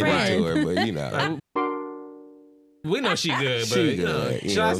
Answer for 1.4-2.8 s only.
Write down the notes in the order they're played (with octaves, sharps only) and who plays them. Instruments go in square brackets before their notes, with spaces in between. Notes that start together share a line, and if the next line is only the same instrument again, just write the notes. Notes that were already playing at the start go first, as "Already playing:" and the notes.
[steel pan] D4 F#4 A#4 C6 D6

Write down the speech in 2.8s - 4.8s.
We know she good, but She you know, good, you should I know.